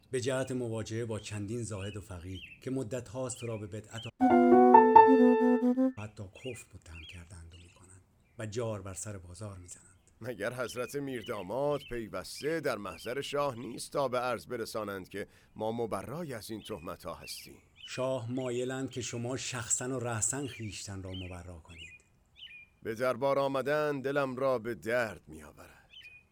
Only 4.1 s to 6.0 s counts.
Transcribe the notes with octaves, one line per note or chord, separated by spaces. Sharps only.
C4 F#5
B3 F4 F5
F#4 F#5
A4 A5
A4 A5
C4
B3
B3
B3
C4